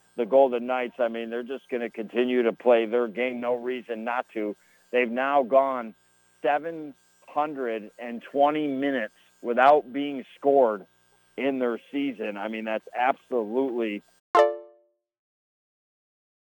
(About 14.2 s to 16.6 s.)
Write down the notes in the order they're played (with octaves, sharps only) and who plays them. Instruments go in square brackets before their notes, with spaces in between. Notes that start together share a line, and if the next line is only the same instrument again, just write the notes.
[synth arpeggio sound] F4 A4 D5